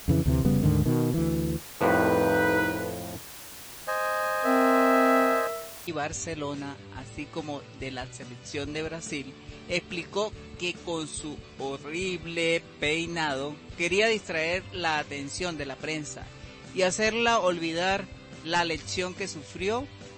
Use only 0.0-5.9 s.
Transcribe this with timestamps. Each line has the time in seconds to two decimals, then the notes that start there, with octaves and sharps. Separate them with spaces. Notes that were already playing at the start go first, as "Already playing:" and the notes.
0.08 F2 C#3 E3
0.26 D2 C3 E3
0.45 F1 C#3 G3 B3
0.63 D2 G#2 D3 D#3
0.86 B2 D#3
1.14 D2 E3
1.81 C2 F2 A2 D#4 B4
3.87 C5 D#5 G#5
4.45 C4 A#4 E5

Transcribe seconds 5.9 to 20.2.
y Barcelona, así como de la selección de Brasil. Explicó que con su horrible peinado quería distraer la atención de la prensa y hacerla olvidar la lección que sufrió